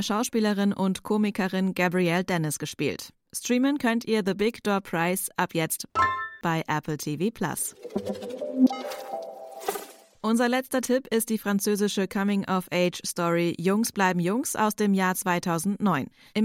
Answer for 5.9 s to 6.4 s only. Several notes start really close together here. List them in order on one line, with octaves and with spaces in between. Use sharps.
E6 C6 A6